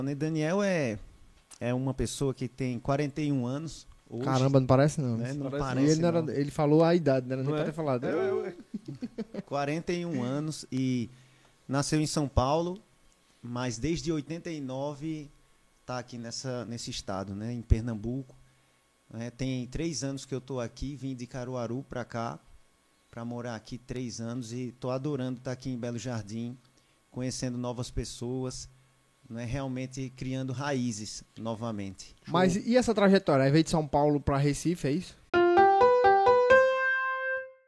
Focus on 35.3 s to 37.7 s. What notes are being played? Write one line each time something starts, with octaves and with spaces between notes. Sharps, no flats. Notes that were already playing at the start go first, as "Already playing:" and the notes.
F4
G4
B4
G4
B4
C5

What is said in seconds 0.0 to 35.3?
Né? Daniel é, é uma pessoa que tem 41 anos. Hoje, Caramba, não parece não. né? Não Parece parece. ele, não era- ele falou a idade, né? não nem é? ter falado. É, eu- eu- 41 anos e nasceu em São Paulo, mas desde 89 está aqui nessa, nesse estado, né, em Pernambuco. Né. tem três anos que eu estou aqui, vim de Caruaru para cá, para morar aqui três anos e estou adorando estar aqui em Belo Jardim, conhecendo novas pessoas, né, realmente criando raízes novamente. Mas e essa trajetória? Aí veio de São Paulo pra Recife, é isso?